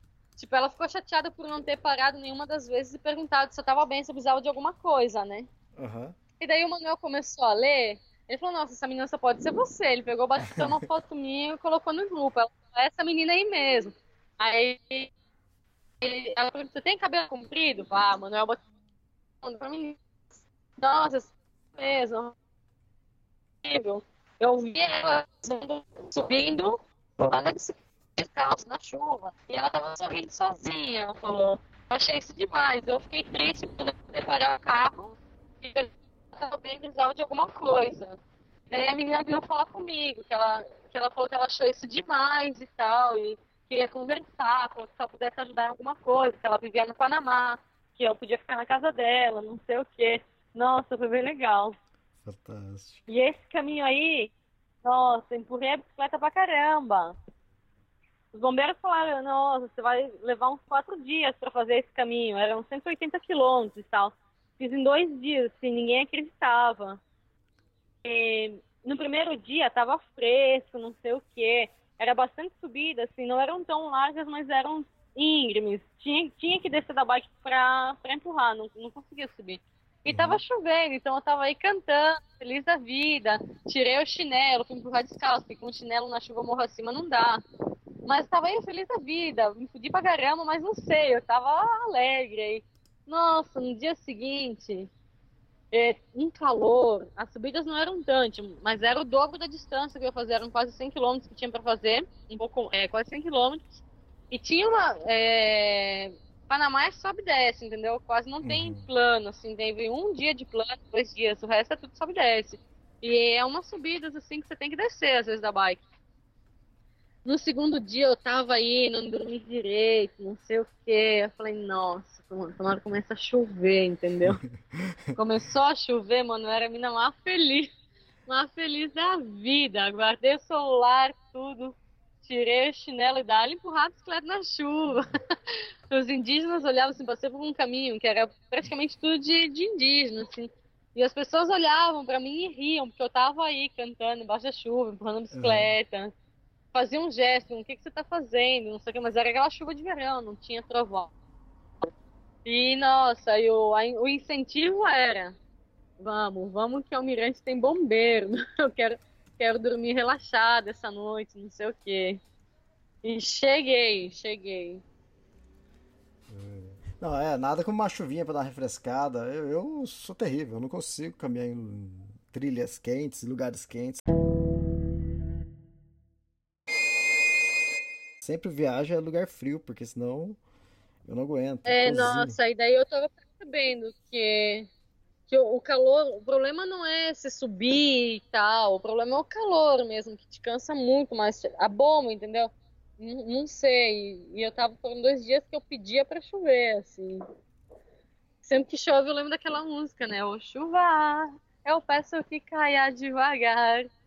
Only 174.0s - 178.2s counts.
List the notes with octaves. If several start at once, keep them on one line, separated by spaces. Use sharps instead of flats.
D1 E3
C7 D#7